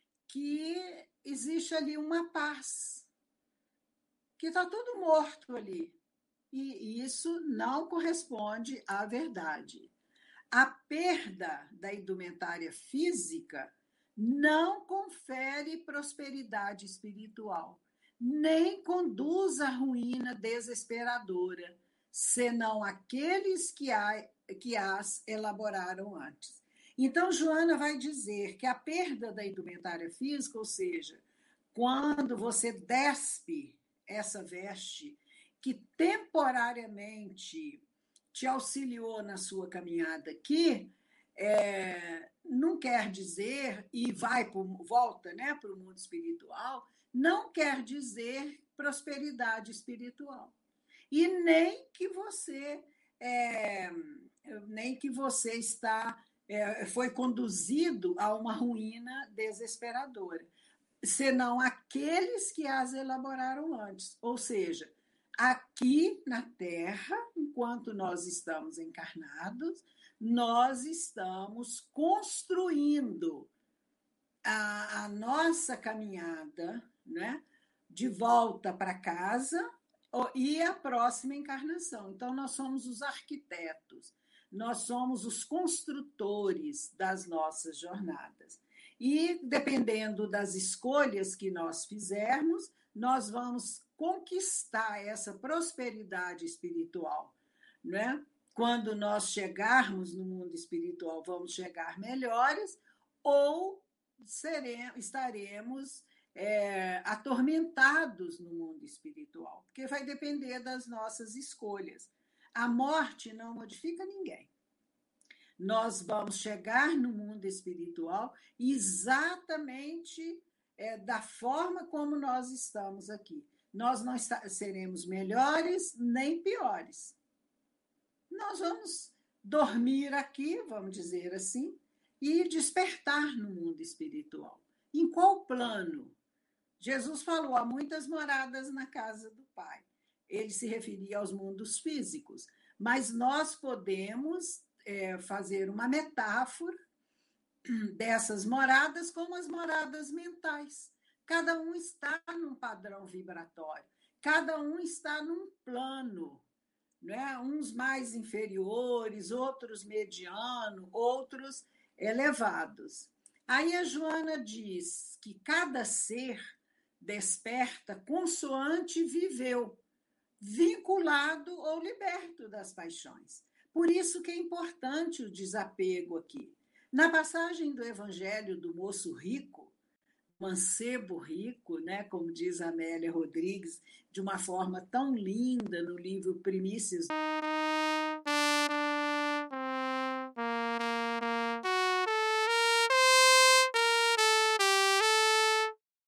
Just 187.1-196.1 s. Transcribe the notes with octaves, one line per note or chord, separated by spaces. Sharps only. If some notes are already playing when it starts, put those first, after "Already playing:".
Already playing: D#4
D#4
D4
D4
C4
A#3
A#3
A#3
F#4
A4
A#4
C5
A#4
A4
G4
A4